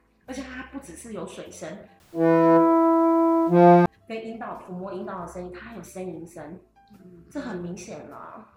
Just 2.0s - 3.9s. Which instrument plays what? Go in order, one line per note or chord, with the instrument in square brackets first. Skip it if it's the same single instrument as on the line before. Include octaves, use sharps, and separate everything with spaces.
[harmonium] E3 [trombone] E4
[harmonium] F3 [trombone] F4